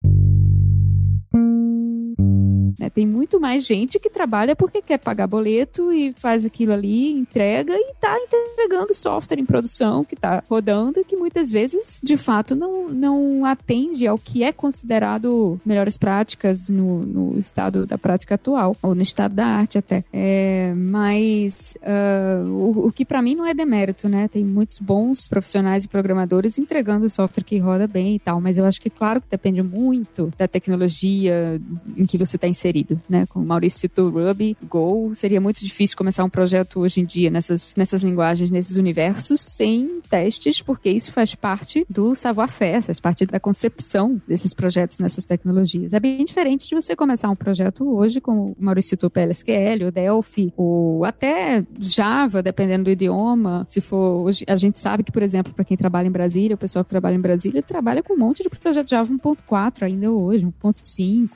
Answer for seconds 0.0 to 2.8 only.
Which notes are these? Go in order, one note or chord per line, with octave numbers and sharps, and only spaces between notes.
G1
A#3
G2